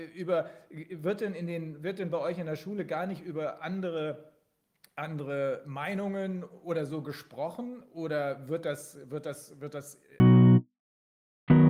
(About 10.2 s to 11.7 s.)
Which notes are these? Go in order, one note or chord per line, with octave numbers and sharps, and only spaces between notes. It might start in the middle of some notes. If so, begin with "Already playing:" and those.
Already playing: B2 F#3 B3 D#4 F#4
D#3 F#3 B3 F#4 A#4